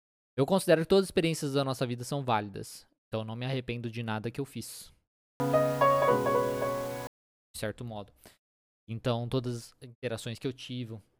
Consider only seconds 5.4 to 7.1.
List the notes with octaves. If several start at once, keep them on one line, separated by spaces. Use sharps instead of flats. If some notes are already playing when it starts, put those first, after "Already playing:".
Already playing: C#3 B3
D#5
C#5
C#5
B2 G#3 C#4 B4
C#5
B4
C#5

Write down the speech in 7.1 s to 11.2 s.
De certo modo. Então, todas as interações que eu tive,